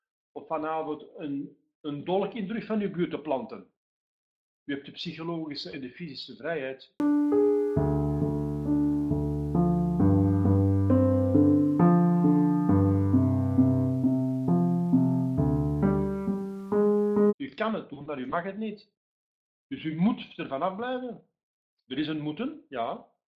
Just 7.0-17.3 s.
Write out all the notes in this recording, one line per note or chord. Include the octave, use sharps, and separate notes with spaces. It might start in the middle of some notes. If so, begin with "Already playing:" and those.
Already playing: D4
G#4
D2
D2
D4
D2
F3
G2
G2
C4
D3
F3
D3
G2
C3
C3
C3
F3
C3
D2
G3
G3
G#3
G#3